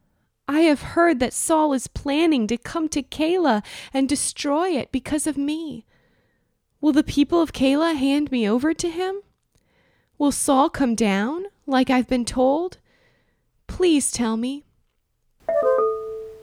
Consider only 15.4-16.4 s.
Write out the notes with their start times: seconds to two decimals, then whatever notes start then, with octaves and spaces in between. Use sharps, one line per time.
15.49 E5
15.54 D5
15.63 A4 C5
15.78 A4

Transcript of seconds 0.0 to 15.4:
I have heard that Saul is planning to come to Keilah and destroy it because of me. Will the people of Keilah hand me over to him? Will Saul come down like I've been told? Please tell me.